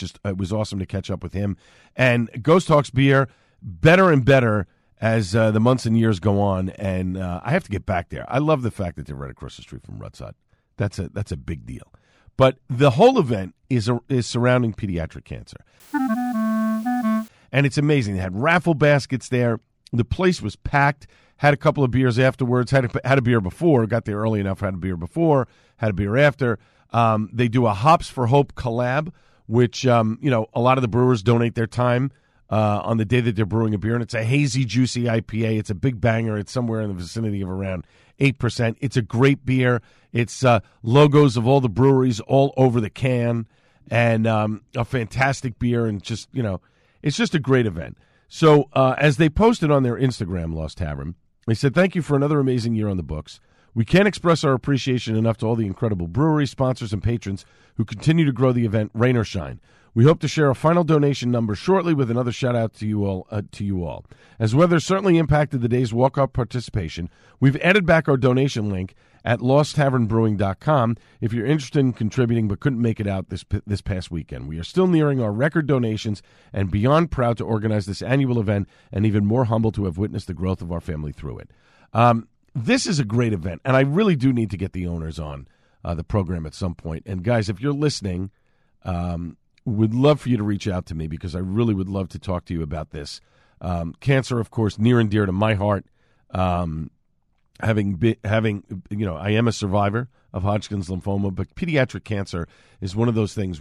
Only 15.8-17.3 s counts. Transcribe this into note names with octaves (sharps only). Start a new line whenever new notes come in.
D4
C4
A3
B3
A3
B3
A3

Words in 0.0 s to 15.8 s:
just it was awesome to catch up with him. And Ghost Talks beer better and better as uh, the months and years go on. And uh, I have to get back there. I love the fact that they're right across the street from Rutt's Hut. That's a that's a big deal. But the whole event is a, is surrounding pediatric cancer,